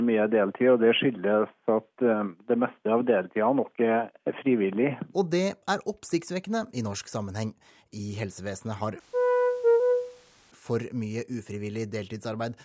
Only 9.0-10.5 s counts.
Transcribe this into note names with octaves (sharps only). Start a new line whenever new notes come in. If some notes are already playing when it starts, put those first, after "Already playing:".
B4
A#4
B4